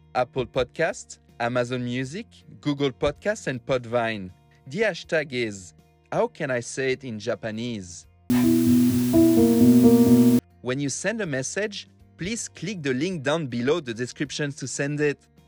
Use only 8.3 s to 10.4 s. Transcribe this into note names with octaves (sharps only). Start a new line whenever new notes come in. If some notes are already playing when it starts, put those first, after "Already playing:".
Already playing: B2
E4
B2
B2
E4
A#3
B2
A#3
B2